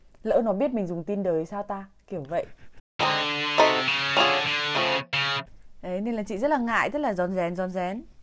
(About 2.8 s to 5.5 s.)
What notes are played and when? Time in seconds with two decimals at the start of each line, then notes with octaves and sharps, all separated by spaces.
3.00 D3 G#3 C4 D#4
3.58 C3 D#4 F#4 A4 C5 E5
3.87 C#3
4.17 D3 C#4 F4 G#4
4.46 D3
4.75 C#3 F3 A3 C4
5.14 C#3